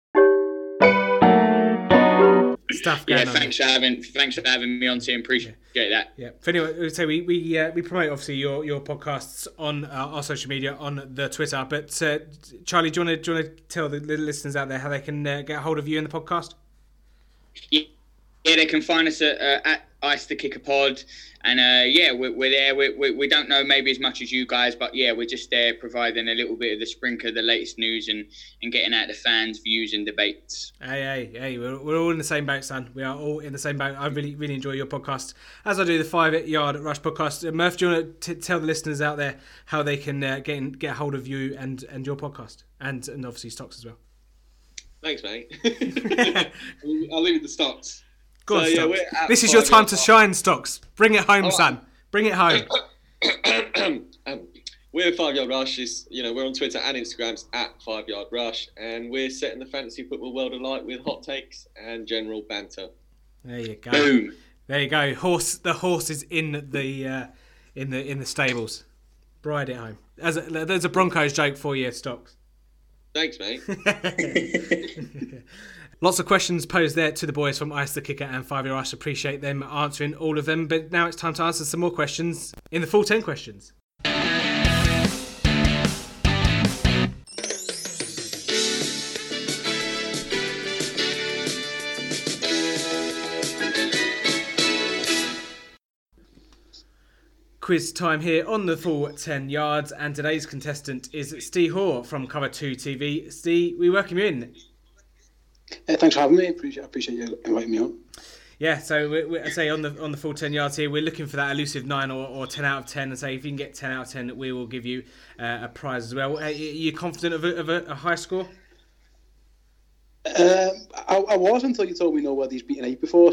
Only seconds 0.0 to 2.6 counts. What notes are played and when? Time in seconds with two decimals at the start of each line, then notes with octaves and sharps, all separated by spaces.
0.15 D#4 G4 C#5
0.80 G3 B4 C#7
1.22 F#3 A3 A#3 D#4 F#5 E6
1.91 F#3 B3 D4 D#4 F4 C#5 D#5 B5
2.19 G4 B4 B5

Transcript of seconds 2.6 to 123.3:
stuff going yeah, thanks on. for having thanks for having me on, Tim. Appreciate yeah. that. Yeah. For anyway, so we we uh, we promote obviously your your podcasts on uh, our social media on the Twitter. But uh, Charlie, do you want to do you want to tell the, the listeners out there how they can uh, get hold of you in the podcast? Yeah, yeah, they can find us at, at Ice the Kicker Pod. And uh, yeah, we're, we're there. We, we, we, don't know maybe as much as you guys, but yeah, we're just there providing a little bit of the sprinkler, the latest news, and, and getting out the fans' views and debates. Hey, hey, hey, we're, we're all in the same boat, son. We are all in the same boat. I really, really enjoy your podcast, as I do the Five Yard Rush podcast. Uh, Murph, do you want to t- tell the listeners out there how they can uh, get in, get hold of you and, and your podcast, and, and obviously stocks as well? Thanks, mate. I'll leave the stocks. Go on, so, yeah, This is your time to shine, Stocks. Bring it home, oh, son. Bring it home. um, we're Five Yard Rush. Is you know we're on Twitter and Instagrams at Five Yard Rush, and we're setting the fantasy football world alight with hot takes and general banter. There you go. Boom. There you go. Horse. The horse is in the uh, in the in the stables. Ride it home. As a, there's a Broncos joke for you, Stocks. Thanks, mate. Lots of questions posed there to the boys from Ice the Kicker and Five Year Ice. Appreciate them answering all of them. But now it's time to answer some more questions in the full 10 questions. Quiz time here on the full 10 yards, and today's contestant is Steve Hoare from Cover 2 TV. Steve, we welcome you in. Uh, thanks for having me. Appreciate, appreciate you inviting me on. Yeah, so we, we, I say on the on the full ten yards here, we're looking for that elusive nine or, or ten out of ten, and say if you can get ten out of ten, we will give you uh, a prize as well. Are you confident of a, of a, a high score? Um, I, I, was until you told me no he's beaten eight before.